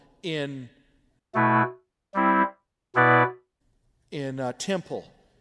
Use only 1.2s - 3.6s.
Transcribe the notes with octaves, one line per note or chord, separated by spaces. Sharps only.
B2 A3 E4 B4
G3 C4 E4
B2 B3 E4 B4 D5